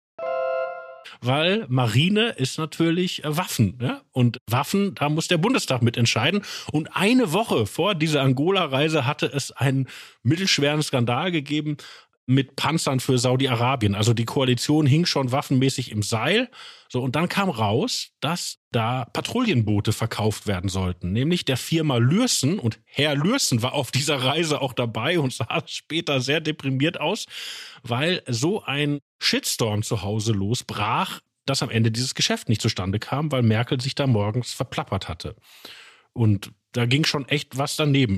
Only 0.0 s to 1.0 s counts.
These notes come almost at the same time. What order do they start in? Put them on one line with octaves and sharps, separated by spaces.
E5 C5 F5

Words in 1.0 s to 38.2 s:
weil Marine ist natürlich äh, Waffen. Ja? Und Waffen, da muss der Bundestag mitentscheiden. Und eine Woche vor dieser Angola-Reise hatte es einen mittelschweren Skandal gegeben, mit Panzern für Saudi-Arabien. Also die Koalition hing schon waffenmäßig im Seil. So, und dann kam raus, dass da Patrouillenboote verkauft werden sollten, nämlich der Firma Lürsen. Und Herr Lürsen war auf dieser Reise auch dabei und sah später sehr deprimiert aus, weil so ein Shitstorm zu Hause losbrach, dass am Ende dieses Geschäft nicht zustande kam, weil Merkel sich da morgens verplappert hatte. Und da ging schon echt was daneben.